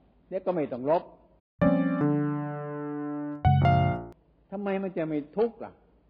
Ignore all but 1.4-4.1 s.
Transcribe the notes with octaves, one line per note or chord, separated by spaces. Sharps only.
F3 G3 A#3 C4 C#4 D5
D3
F#2 C#3 G#3 F#5
A#1 F5